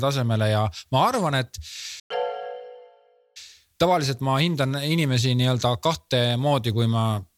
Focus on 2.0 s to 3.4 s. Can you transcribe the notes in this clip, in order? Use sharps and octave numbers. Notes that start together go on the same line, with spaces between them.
A4 B4 C#5 F5 F#5 A5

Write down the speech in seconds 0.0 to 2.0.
tasemele ja ma arvan, et